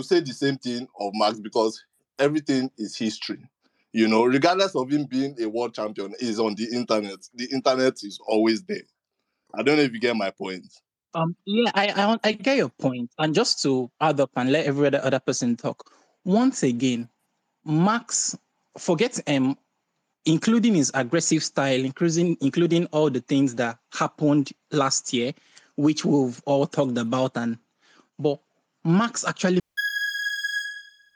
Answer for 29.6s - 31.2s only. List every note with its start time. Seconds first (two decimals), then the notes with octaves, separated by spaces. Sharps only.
29.77 G#6